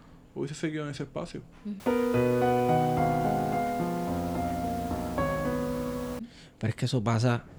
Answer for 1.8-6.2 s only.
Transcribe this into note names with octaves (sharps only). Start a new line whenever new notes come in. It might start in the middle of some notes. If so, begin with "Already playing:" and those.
B3 A#4
B2 B4
B3 F#5
D#3 F#5
G#1 F5
G#3 F#5
B3 F5
F3
F2
B1 F5
A#3
B1
G#1 C#5
B3